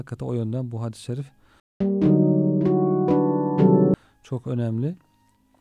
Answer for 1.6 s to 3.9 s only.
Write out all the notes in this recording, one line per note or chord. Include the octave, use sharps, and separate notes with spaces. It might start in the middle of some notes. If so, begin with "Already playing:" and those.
G3 A#3
D3 F#3 D#4
E4 F#4
D4 B4
C3 D#3 F#3 G3 A4